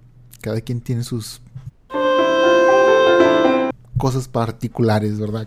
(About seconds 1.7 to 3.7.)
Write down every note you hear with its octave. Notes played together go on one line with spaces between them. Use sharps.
D4 C5
E4
F4
G4
A4
F4
E4
D4
C4